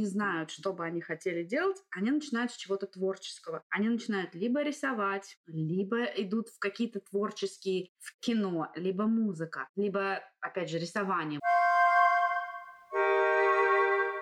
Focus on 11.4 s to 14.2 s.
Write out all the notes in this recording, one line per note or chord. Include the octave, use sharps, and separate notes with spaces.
F5 C6 C#6 G6
G4 A#4 D#5 C#6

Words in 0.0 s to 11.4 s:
знают, что бы они хотели делать, они начинают с чего-то творческого. Они начинают либо рисовать, либо идут в какие-то творческие, в кино, либо музыка, либо опять же, рисование.